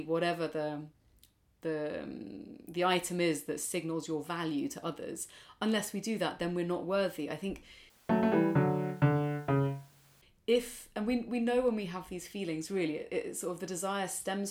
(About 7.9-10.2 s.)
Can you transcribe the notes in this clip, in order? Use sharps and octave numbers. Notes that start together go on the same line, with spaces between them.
F#3 A3
A3
E3 G3
D3 F#3
D3
C#3